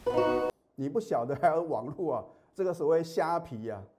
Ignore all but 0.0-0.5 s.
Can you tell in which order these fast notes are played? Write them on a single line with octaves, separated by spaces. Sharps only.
B4 B3 D#4 F#4